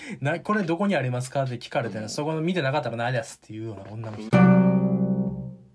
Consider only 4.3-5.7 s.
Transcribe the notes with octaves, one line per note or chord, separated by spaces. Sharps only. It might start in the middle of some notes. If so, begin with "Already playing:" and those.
C2 F#3 D5